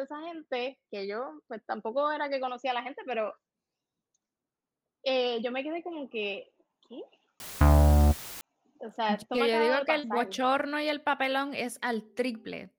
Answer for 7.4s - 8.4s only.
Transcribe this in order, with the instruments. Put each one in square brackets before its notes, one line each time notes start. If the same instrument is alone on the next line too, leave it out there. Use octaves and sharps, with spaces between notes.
[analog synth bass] D2